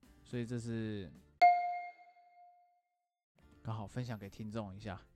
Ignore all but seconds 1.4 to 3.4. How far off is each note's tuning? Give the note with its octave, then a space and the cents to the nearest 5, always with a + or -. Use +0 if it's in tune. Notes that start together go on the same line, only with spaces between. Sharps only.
F5 +25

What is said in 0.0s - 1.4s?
所以这是